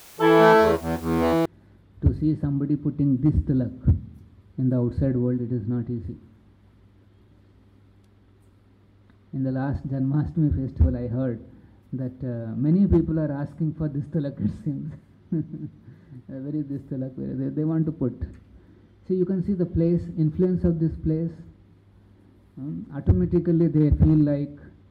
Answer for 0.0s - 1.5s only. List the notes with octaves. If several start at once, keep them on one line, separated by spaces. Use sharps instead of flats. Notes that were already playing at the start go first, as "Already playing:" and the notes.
E3 E4 A4
A3
E2
E2
E2
E3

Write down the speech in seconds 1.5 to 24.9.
To see somebody putting this tilak in the outside world, it is not easy. In the last Janmashtami festival, I heard that uh, many people are asking for this tilak, it seems. is this tilak? They, they want to put. See, you can see the place, influence of this place. Um, automatically, they feel like